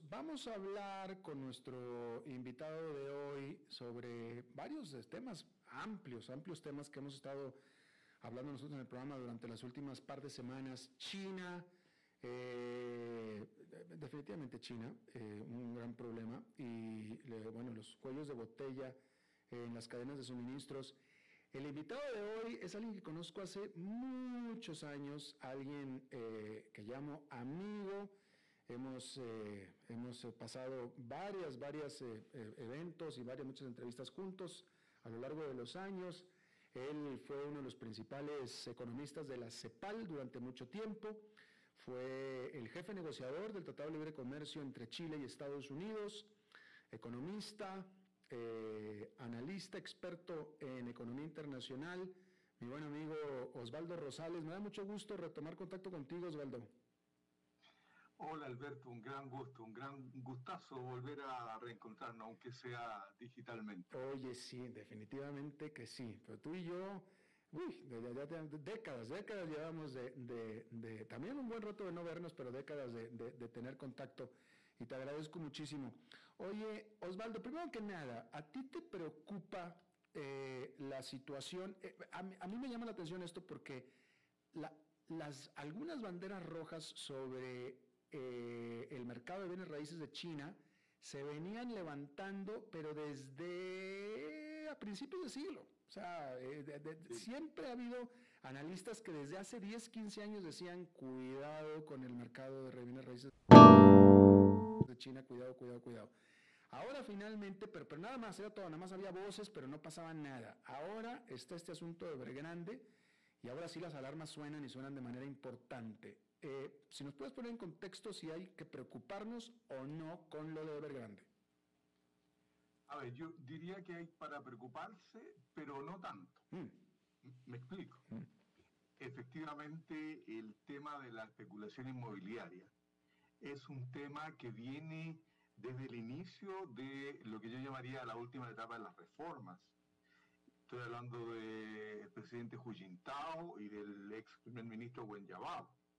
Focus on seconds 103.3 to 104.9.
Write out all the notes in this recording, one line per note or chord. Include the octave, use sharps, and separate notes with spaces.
G2 B2 E3 A3 A#3 D4